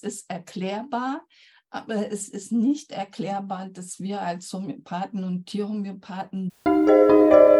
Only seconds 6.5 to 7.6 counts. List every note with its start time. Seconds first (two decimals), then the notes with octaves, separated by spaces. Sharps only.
6.66 D#4 F5
6.87 G#4 C5 D#5
7.09 D#4 D#5
7.31 G#4 C5 D5 D#5